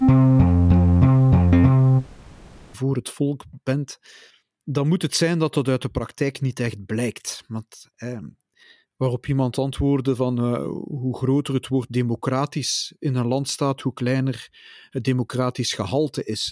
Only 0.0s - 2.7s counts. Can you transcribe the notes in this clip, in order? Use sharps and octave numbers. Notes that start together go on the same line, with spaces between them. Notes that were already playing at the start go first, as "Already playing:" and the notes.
Already playing: C4
C3
F2
F2
C3
F2
C4
C3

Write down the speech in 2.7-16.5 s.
voor het volk bent, dan moet het zijn dat dat uit de praktijk niet echt blijkt. Want, eh, waarop iemand antwoordde van uh, hoe groter het woord democratisch in een land staat, hoe kleiner het democratisch gehalte is.